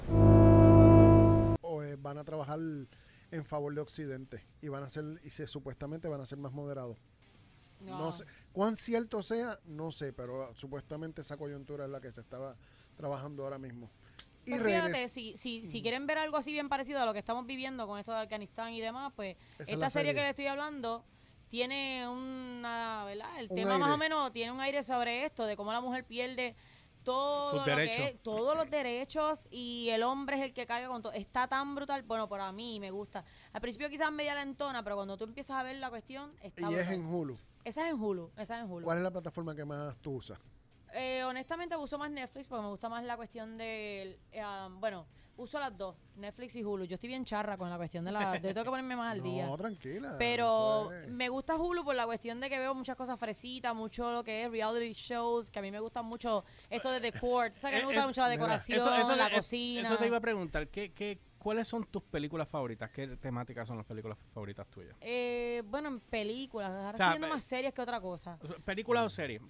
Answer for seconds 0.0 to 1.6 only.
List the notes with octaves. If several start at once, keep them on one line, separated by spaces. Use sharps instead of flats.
G#1 E4